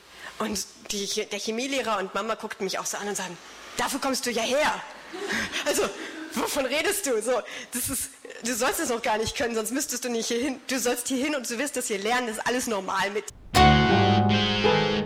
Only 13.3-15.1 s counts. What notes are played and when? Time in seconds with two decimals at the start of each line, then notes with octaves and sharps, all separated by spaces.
13.55 D2 A2 F#4 F#5 C6
13.89 G#2 G3 F4 G4
14.30 G#3 C5
14.64 D#3 G#4 A4 B4